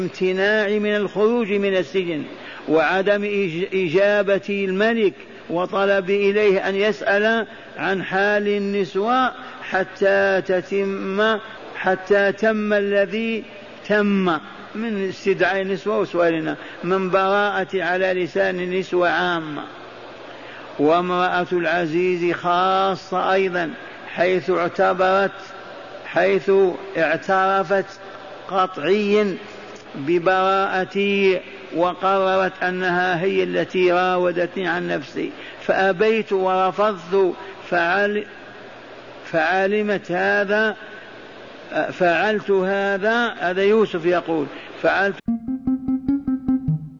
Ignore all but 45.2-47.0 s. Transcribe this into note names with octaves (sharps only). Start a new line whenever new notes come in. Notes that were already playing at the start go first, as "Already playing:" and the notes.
A#3
C4
C4
C4
C#4
C4
C4
D#3